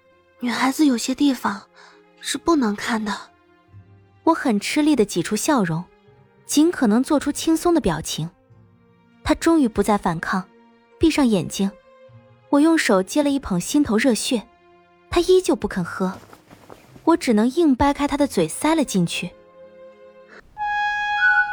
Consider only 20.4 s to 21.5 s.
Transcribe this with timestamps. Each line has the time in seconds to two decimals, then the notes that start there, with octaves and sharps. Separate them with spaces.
20.59 G#5
21.18 F6 F#6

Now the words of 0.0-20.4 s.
女孩子有些地方是不能看的。我很吃力的挤出笑容，尽可能做出轻松的表情。他终于不再反抗，闭上眼睛。我用手接了一捧心头热血，他依旧不肯喝，我只能硬掰开他的嘴塞了进去。